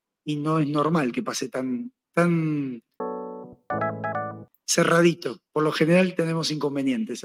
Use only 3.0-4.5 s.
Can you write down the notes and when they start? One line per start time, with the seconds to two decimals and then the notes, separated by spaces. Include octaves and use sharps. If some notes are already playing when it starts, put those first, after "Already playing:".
Already playing: F#3 B3 D4 A4 C#5
3.70 A2 E3 G#3 C#4 E4 D5 F#5
3.81 E5 G#5
4.04 E5 G#5
4.15 D5 F#5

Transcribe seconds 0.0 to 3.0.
y no es normal que pase tan, tan